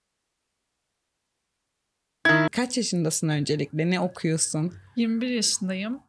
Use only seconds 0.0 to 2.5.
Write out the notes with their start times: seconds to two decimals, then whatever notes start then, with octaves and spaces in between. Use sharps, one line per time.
2.25 D#3 E4 G#6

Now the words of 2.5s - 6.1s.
Kaç yaşındasın öncelikle? Ne okuyorsun? 21 yaşındayım.